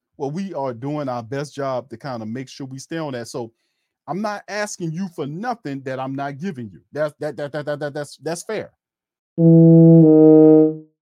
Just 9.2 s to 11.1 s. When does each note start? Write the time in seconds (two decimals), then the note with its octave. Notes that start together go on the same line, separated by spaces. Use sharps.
9.39 E3
10.02 D#3